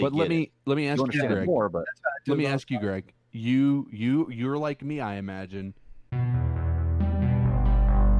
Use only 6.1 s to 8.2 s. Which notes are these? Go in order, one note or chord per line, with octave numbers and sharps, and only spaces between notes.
B2
E2
E2
E2
G3
B2
G1
G3
G1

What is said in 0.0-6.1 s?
But let me it. let me ask you, understand it Greg. more, but let me ask you, Greg. You you you're like me, I imagine.